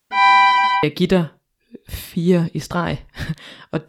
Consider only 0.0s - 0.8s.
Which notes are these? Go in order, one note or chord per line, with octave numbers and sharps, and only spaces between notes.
G5 B5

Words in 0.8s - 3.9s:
jeg give dig fire i streg? og